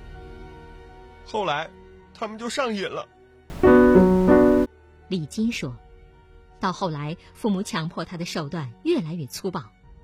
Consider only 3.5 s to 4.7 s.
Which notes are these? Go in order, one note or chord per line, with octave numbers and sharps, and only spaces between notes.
B3 D4 F#4
F#3
B3 D4 F#4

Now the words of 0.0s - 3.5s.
后来，他们就上瘾了。